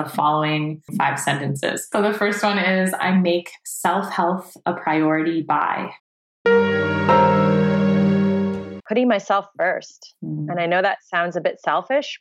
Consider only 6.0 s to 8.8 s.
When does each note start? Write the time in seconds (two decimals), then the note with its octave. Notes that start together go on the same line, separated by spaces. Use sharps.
6.46 G2 D#3 G3 A#4 C#5
7.09 C5 A#5 E6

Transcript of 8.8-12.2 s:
putting myself first. Mm. And I know that sounds a bit selfish,